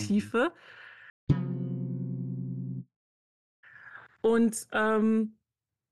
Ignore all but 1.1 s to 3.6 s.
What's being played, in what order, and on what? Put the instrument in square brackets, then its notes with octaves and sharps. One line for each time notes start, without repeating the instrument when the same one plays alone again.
[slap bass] C3 F3 F#3 B3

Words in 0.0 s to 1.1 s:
Tiefe.